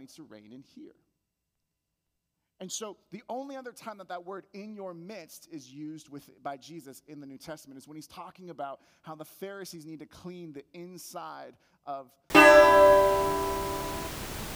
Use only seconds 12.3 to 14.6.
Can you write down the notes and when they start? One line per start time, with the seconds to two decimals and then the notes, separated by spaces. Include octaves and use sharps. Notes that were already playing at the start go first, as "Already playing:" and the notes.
12.35 D4 E4 G4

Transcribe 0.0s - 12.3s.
needs to reign in here. And so the only other time that that word in your midst is used with, by Jesus in the New Testament is when he's talking about how the Pharisees need to clean the inside of